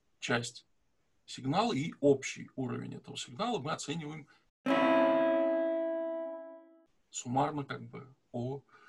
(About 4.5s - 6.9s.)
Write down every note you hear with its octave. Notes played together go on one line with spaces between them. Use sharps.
C4 C#4 E4